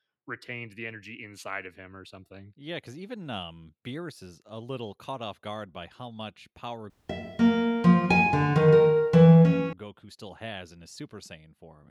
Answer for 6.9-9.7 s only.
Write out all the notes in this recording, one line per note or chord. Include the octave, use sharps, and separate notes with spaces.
E5
A#3
F3
G#5
D3
D#3
A#4
E3
C#4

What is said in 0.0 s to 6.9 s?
retained the energy inside of him or something. Yeah, because even um Beerus is a little caught off guard by how much power